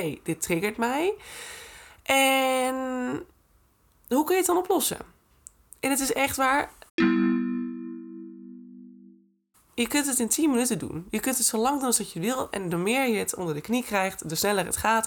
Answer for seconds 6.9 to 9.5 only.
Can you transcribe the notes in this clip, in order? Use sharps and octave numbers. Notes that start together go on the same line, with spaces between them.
G3 B3 E4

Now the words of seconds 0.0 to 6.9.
hey, dit triggert mij? En hoe kun je het dan oplossen? En het is echt waar.